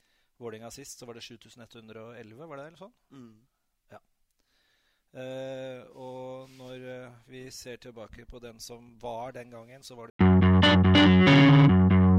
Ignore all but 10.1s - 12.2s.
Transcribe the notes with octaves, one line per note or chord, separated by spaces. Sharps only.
F#2
F#2
F#2 D4 D5
F#2
D4 D5
F#3
D3 C#4 C#5
D3
F#2
F#2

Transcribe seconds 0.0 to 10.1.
Vålinga sist, så var det 7111, var det eller sånn? Mm. Eh, og når uh, vi ser tilbake på den som var den gangen, så var